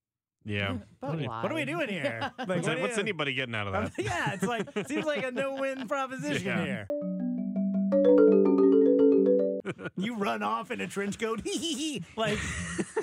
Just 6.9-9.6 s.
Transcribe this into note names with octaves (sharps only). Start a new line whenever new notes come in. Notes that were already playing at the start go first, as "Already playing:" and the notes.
Already playing: D4 D5
F#3
B3
G3
G3
G3
D4 C#5
B4
D4
A4
G3 G4
C#4 F#4
G4
C#4
A4
C#4 B4
C#4 A4
G4
G3
B4
C#4 D5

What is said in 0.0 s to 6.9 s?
Yeah. But why? what are we doing here? Like, What's, what what's is- anybody getting out of that? yeah, it's like seems like a no-win proposition Yeah.